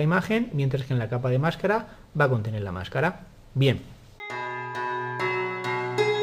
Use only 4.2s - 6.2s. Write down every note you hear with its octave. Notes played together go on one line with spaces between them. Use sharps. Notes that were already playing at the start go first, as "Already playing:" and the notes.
Already playing: G#4
B2
B2
F#3
B2
G#4